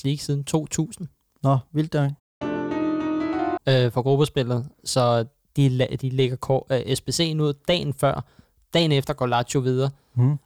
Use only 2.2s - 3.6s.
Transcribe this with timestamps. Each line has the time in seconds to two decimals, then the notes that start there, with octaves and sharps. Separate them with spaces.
2.41 C3 F3 A3 D4
2.71 D#4
3.00 D#4
3.20 E4
3.33 F#4
3.39 F4